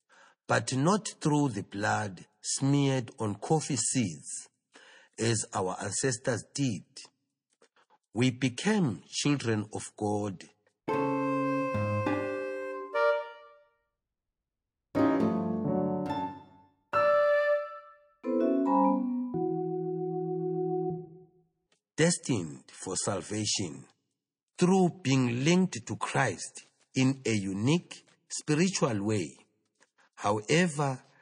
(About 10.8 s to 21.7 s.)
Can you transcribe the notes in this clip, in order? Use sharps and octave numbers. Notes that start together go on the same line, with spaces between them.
C#3 A4 C5
G#2
D4 G4 G#5
A#4 D5
E3 C#4 D#4 F4 G4
G2 F3 A3
D3 F#3
F#2 A5
D5 E6
B3 C4 E4 A4 B4 C5
C#4 F#4 E5
G3 C#4 C5 G#5 A#5 B5
B3
E3 F#4